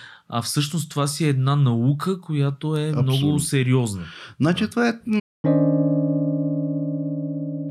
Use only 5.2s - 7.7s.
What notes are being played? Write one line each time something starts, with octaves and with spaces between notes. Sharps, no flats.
D#3 C#4 D4 C5 D5 D#5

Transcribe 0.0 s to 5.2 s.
А всъщност това си е една наука, която е много Абсолютно. сериозна. Значи това е...